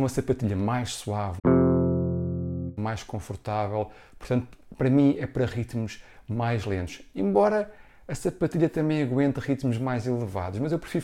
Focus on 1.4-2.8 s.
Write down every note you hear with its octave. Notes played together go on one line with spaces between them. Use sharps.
F2 C3